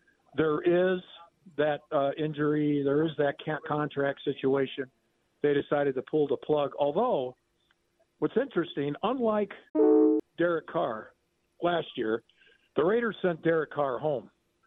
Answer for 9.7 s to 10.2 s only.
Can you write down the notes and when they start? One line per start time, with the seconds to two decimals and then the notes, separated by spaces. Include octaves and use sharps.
9.75 D#4
9.78 A4
9.82 F#4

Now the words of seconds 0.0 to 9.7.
There is that uh, injury. There is that contract situation. They decided to pull the plug. Although, what's interesting, unlike